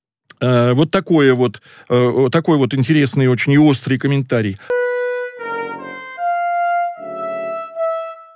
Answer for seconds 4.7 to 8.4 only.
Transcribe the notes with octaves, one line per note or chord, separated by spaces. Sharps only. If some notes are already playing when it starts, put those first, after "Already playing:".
Already playing: B4
F#1 F#2 D3 A#4
C5
F5
D2 C#3 F#3 E5
E5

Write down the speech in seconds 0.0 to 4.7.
вот такое вот, э, такой вот интересный и очень острый комментарий.